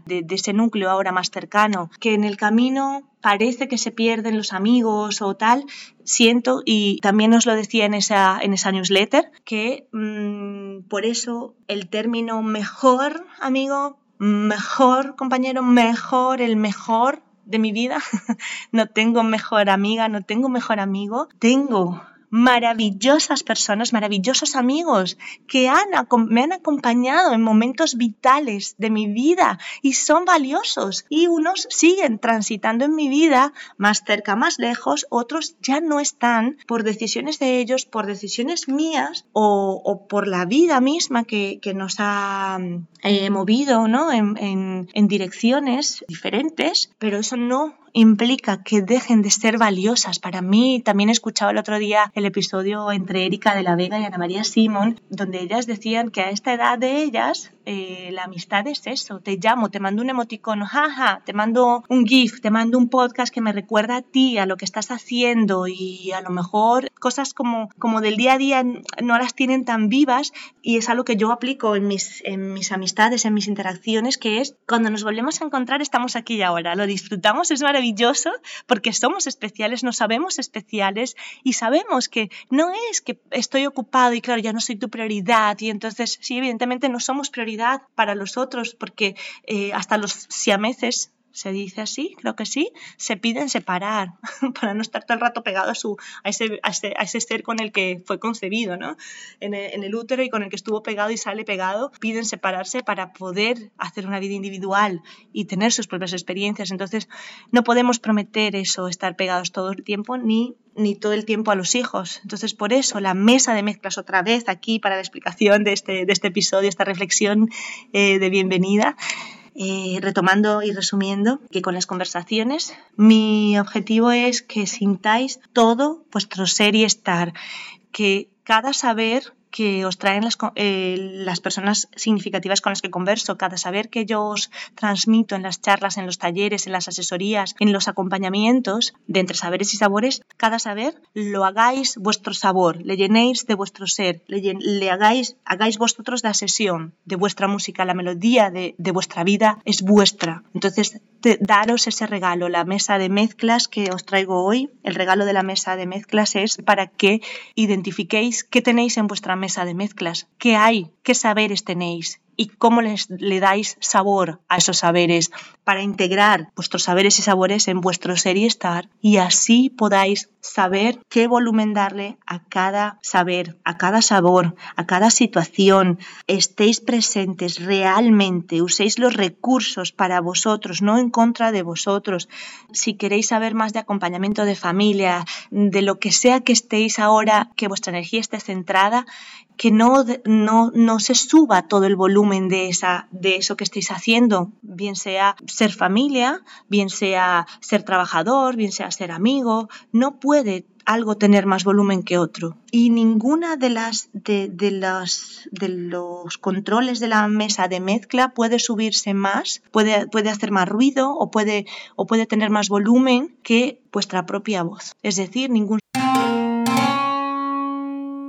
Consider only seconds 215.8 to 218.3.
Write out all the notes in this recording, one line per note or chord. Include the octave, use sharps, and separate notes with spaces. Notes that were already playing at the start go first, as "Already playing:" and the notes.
C4
A#3
C4
C#4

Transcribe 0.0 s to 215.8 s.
de, ese núcleo ahora más cercano que en el camino parece que se pierden los amigos o tal siento y también os lo decía en esa en esa newsletter que mmm, por eso el término mejor amigo mejor compañero mejor el mejor de mi vida. no tengo mejor amiga, no tengo mejor amigo. Tengo maravillosas personas, maravillosos amigos que han, me han acompañado en momentos vitales de mi vida y son valiosos. Y unos siguen transitando en mi vida más cerca, más lejos, otros ya no están por decisiones de ellos, por decisiones mías o, por la vida misma que, nos ha eh, movido ¿no? en direcciones diferentes, pero eso no implica que dejen de ser valiosas para mí. También he escuchado el otro día el episodio entre Erika de la Vega y Ana María Simón, donde ellas decían que a esta edad de ellas eh, la amistad es eso. Te llamo, te mando un emoticono, jaja, te mando un GIF, te mando un podcast que me recuerda a ti, a lo que estás haciendo y a lo mejor cosas como, como del día a día no las tienen tan vivas y es algo que yo aplico en mis, en mis amistades, en mis interacciones, que es cuando nos volvemos a encontrar estamos aquí y ahora, lo disfrutamos, es maravilloso porque somos especiales, nos sabemos especiales y sabemos que no es que estoy ocupado y claro, ya no soy tu prioridad y entonces sí, evidentemente no somos prioridad para los otros porque eh, hasta los siameses se dice así, creo que sí, se piden separar para no estar todo el rato pegado a, su, a, ese, a, ese, ser con el que fue concebido, ¿no? En el, en el, útero y con el que estuvo pegado y sale pegado, piden separarse para poder hacer una vida individual y tener sus propias experiencias. Entonces, no podemos prometer eso, estar pegados todo el tiempo, ni ni todo el tiempo a los hijos. Entonces, por eso la mesa de mezclas otra vez aquí para la explicación de este, de este episodio, esta reflexión eh, de bienvenida. Eh, retomando y resumiendo, que con las conversaciones mi objetivo es que sintáis todo vuestro ser y estar, que cada saber que os traen las, eh, las, personas significativas con las que converso, cada saber que yo os transmito en las charlas, en los talleres, en las asesorías, en los acompañamientos de entre saberes y sabores, cada saber lo hagáis vuestro sabor, le llenéis de vuestro ser, le, hagáis, hagáis vosotros la sesión de vuestra música, la melodía de, de vuestra vida es vuestra. Entonces, daros ese regalo, la mesa de mezclas que os traigo hoy, el regalo de la mesa de mezclas es para que identifiquéis qué tenéis en vuestra mesa de mezclas, qué hay, qué saberes tenéis, y cómo les, le dais sabor a esos saberes para integrar vuestros saberes y sabores en vuestro ser y estar y así podáis saber qué volumen darle a cada saber, a cada sabor, a cada situación. Estéis presentes realmente, uséis los recursos para vosotros, no en contra de vosotros. Si queréis saber más de acompañamiento de familia, de lo que sea que estéis ahora, que vuestra energía esté centrada, que no, no, no se suba todo el volumen de, esa, de eso que estéis haciendo, bien sea ser familia, bien sea ser trabajador, bien sea ser amigo, no puede algo tener más volumen que otro. Y ninguna de las de, de, los, de los controles de la mesa de mezcla puede subirse más, puede, puede hacer más ruido o puede, o puede tener más volumen que vuestra propia voz. Es decir, ningún